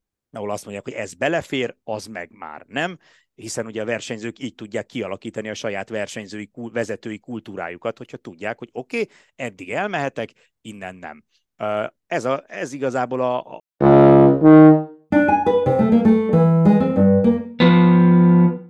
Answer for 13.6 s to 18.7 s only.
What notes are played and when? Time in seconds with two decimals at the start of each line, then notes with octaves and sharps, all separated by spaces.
13.81 C#2
14.42 D#3
15.12 D4
15.28 G#5
15.46 B4
15.66 C3
15.79 A3
15.92 A#3
16.05 A3
16.33 E3
16.65 G#3
16.80 C4
16.96 G2
17.24 A#3
17.60 F3 B3